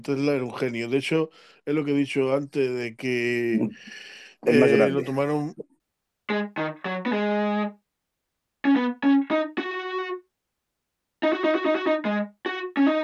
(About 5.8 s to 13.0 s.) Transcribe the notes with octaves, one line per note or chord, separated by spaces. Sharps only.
G#3
D#3
F#3
B3
G#3
C#4
B3
C#4
D#4
F#4
D#4
F#4
D#4
F#4
D#4
F#4
D#4
G#3
F#4
C#4
D#4